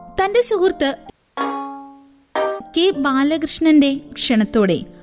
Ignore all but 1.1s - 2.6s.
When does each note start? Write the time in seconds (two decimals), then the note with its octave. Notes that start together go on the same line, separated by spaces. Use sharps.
1.37 C#4 G#4
2.35 G4 D#5